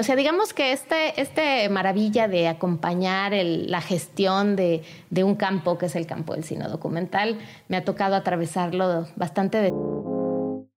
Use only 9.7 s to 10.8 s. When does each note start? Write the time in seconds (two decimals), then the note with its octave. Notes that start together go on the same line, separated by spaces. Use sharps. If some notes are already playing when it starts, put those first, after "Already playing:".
Already playing: D2 D3 F3 G#3
10.01 G#2 F3 G#3 C4